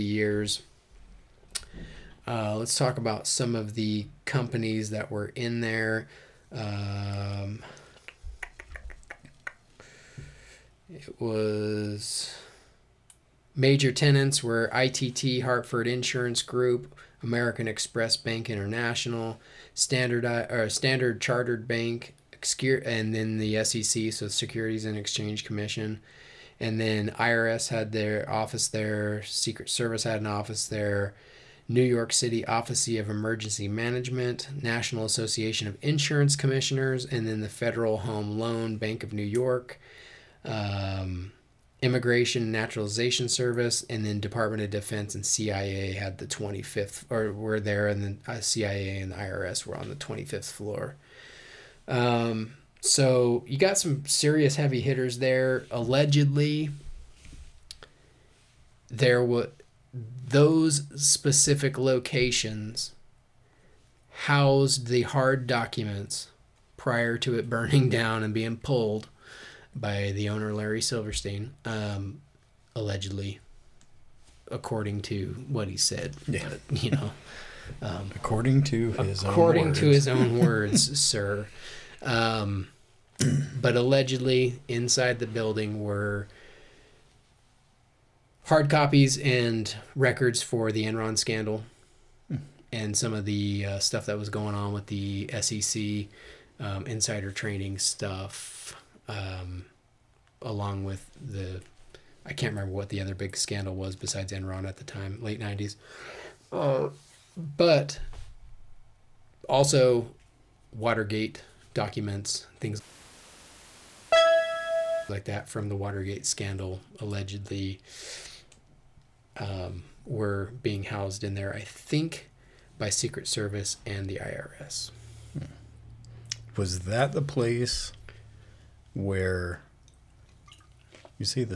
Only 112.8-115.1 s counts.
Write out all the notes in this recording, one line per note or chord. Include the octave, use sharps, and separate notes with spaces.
E5 G#6